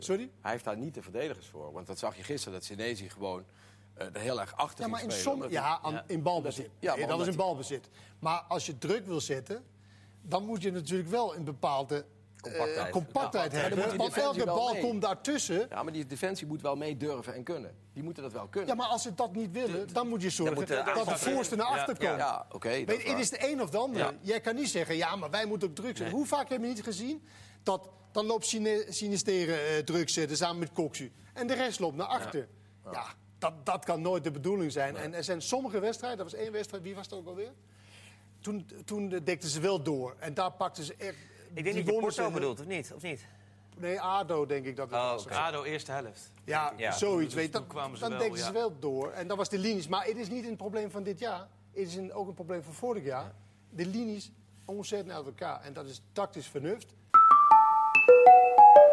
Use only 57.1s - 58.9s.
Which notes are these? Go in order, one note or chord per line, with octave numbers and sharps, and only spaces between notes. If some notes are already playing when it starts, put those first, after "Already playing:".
E6
D6
A5
E7
B4
F#5
G#5
D5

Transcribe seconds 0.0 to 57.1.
Sorry? Hij heeft daar niet de verdedigers voor. Want dat zag je gisteren, dat Senezi gewoon eh, er heel erg achter Ja, maar in, spelen. som, omdat ja, hij- in balbezit. Hij- ja, Nee, dat is in balbezit. Maar als je druk wil zetten, dan moet je natuurlijk wel een bepaalde eh, Compactheid. compactheid Ja, dan hebben. Want elke bal mee. komt daartussen. Ja, maar die defensie moet wel mee durven en kunnen. Die moeten dat wel kunnen. Ja, maar als ze dat niet willen, dan moet je zorgen moet de dat de voorste naar achter ja. komt. Ja, oké. het waar. is de een of de ander. Ja. Jij kan niet zeggen, ja, maar wij moeten ook druk zetten. Nee. Hoe vaak heb je niet gezien dat dan loopt Sinisteren eh, druk zetten samen met Koksu. En de rest loopt naar achter. Ja, dat, dat kan nooit de bedoeling zijn. En er zijn sommige wedstrijden, dat was één wedstrijd, wie was het ook alweer? Toen, toen eh, dekten ze wel door. En daar pakten ze echt... Ik denk dat je Porto bedoelt, of niet? Of niet? Nee, ADO denk ik dat het Oh, was. oké. ADO eerste helft. Ja, Ja. zoiets. Dus weet, dan kwamen ze dan wel, dekten ja. ze wel door. En dat was de linies. Maar het is niet een probleem van dit jaar. Het is een, ook een probleem van vorig jaar. De linies ontzettend uit elkaar. En dat is tactisch vernuft.